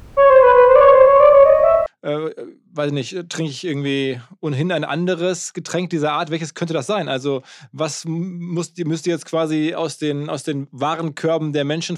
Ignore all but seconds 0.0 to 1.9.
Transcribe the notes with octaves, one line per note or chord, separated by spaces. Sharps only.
C#5
C5
B4
B4
C5
D5
C#5
C5
C#5
D5
C#5
D#5
E5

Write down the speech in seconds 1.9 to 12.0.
äh, weiß ich nicht, trinke ich irgendwie ohnehin ein anderes Getränk dieser Art, welches könnte das sein? Also was müsst ihr, müsst ihr jetzt quasi aus den, aus den Warenkörben der Menschen